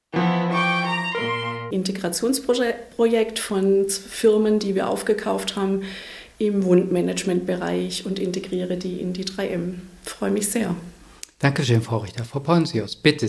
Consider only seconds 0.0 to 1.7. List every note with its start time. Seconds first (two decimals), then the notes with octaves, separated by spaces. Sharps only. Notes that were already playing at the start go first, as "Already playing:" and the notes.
0.13 E3 F3 B3 E4
0.51 G5 C#6 D6
0.86 A#5
1.15 A#2 A#4 C6